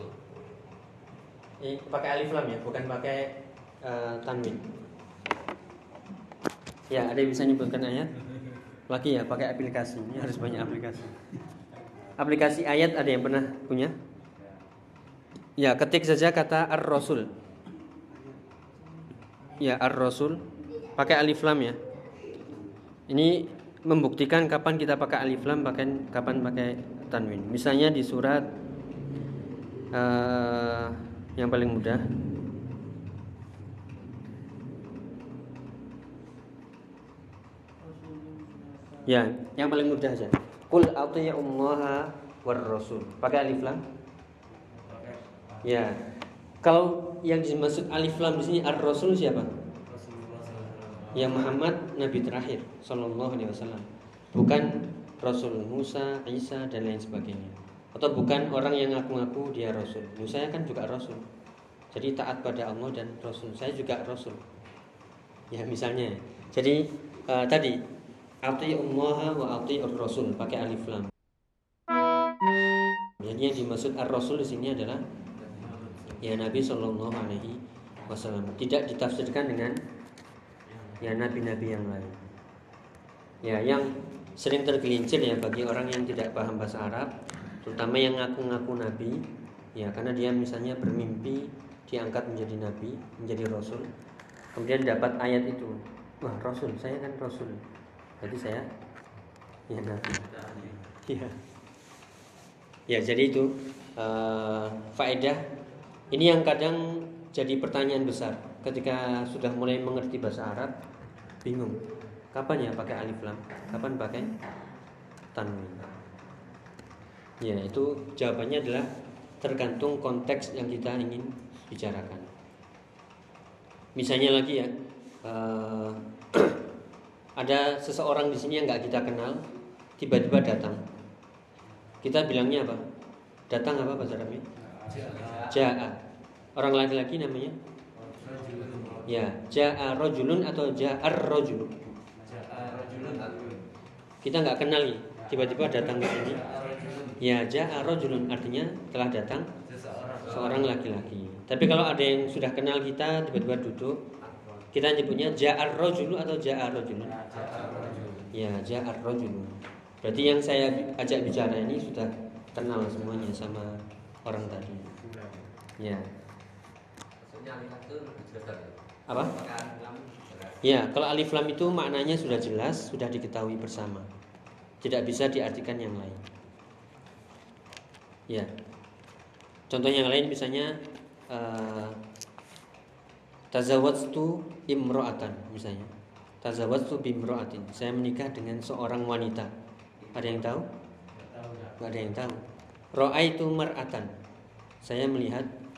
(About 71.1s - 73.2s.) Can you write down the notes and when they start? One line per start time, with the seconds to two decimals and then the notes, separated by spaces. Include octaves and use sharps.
71.89 B3 E4
72.42 G3 A#5